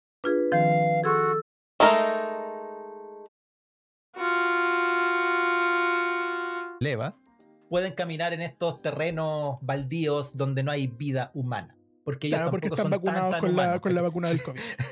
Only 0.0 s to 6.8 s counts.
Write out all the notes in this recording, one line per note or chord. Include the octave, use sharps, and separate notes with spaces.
D4 F4 G#4 B4
D#3 F3 C4 F5
F#4 G#4 A4 C6 C#6 E6
G#3 A3 D#4 A#4
F4 F#4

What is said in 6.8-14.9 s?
Leva pueden caminar en estos terrenos baldíos donde no hay vida humana. Porque ellos Claro, porque tampoco están son vacunados tan con la, con la vacuna del COVID.